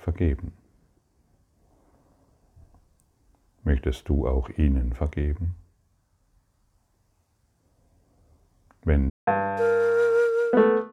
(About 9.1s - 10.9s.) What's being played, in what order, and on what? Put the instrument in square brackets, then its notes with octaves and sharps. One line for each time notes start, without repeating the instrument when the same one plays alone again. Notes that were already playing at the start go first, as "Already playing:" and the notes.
[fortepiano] G2
[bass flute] A#4
[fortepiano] A3 B3